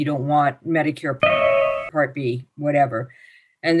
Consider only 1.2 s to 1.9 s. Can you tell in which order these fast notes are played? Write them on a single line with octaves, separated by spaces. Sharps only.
D#5 E5 C#5